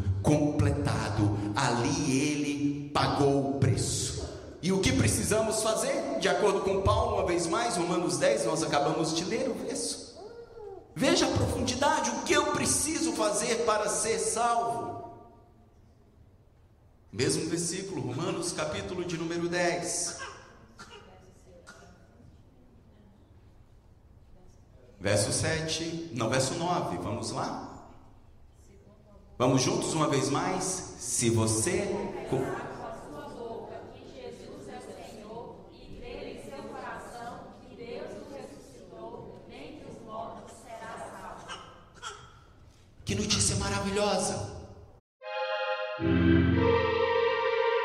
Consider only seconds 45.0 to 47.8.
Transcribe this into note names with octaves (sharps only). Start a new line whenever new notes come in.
C5 D#5 G#5 F6
F2 A2 C3 E4 G6
A4 A#4 C5 A#5 B5 D6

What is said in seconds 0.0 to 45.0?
completado. Ali ele pagou o preço. E o que precisamos fazer? De acordo com Paulo, uma vez mais, Romanos 10, nós acabamos de ler o verso. Veja a profundidade, o que eu preciso fazer para ser salvo. Mesmo versículo, Romanos capítulo de número 10. Verso 7, não, verso 9, vamos lá? Vamos juntos uma vez mais? Se você. Que notícia maravilhosa!